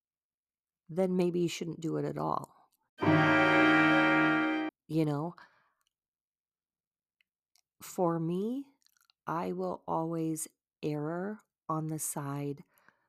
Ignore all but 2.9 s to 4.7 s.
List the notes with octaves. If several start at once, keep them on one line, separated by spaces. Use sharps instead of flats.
G2 D#3 A#3 D#4 F#4 C#5 E5 G5